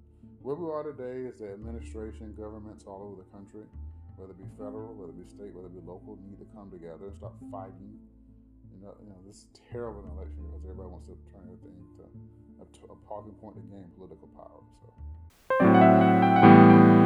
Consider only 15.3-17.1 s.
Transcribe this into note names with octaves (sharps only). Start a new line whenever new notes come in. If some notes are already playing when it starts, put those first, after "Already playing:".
C5
A2 F#3 C4 D5
F#5
E5
F#5
G5
F#5
A2 E3 G3 B3 G5
G5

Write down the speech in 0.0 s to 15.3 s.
where we are today is the administration, governments all over the country, whether it be federal, whether it be state, whether it be local, need to come together and start fighting you know, you know, this is terrible in election because everybody wants to turn everything to a, a talking point to gain political power. So,